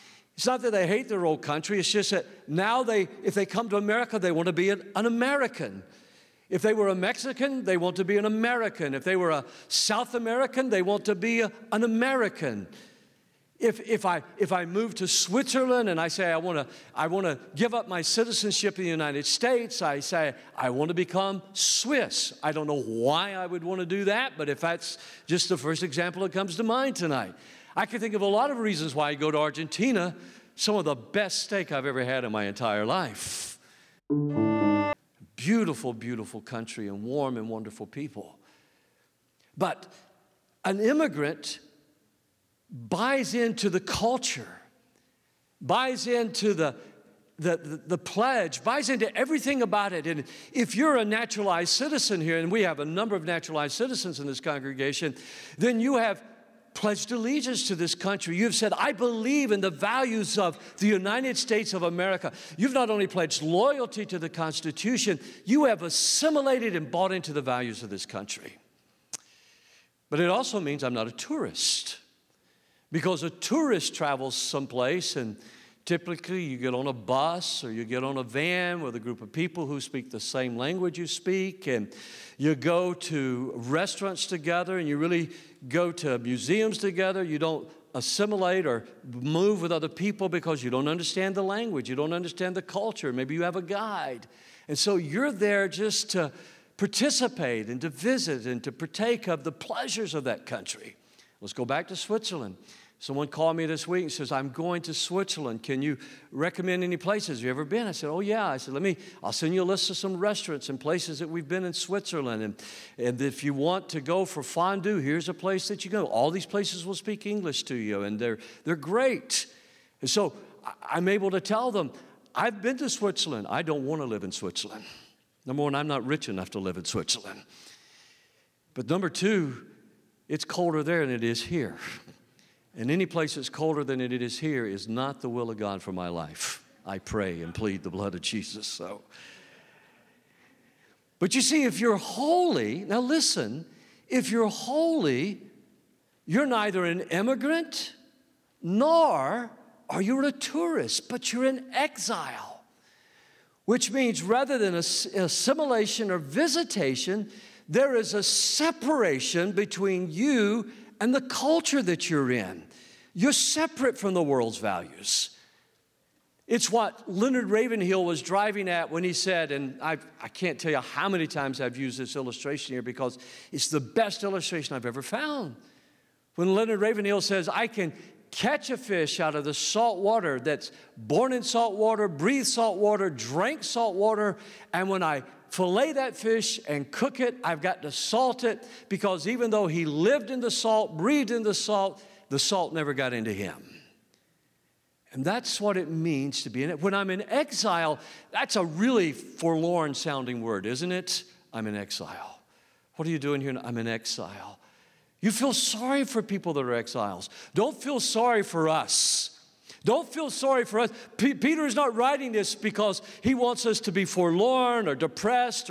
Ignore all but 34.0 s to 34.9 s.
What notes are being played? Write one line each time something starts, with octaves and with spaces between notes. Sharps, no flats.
D3
A2 D4
G#2